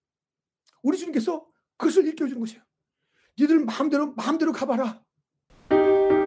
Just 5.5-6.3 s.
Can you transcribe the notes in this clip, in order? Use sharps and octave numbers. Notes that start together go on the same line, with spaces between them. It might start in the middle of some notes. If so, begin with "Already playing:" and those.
D#4 G4
D#4 G4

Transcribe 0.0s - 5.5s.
우리 주님께서 그것을 일깨워주는 것이에요. 니들 마음대로 마음대로 가봐라.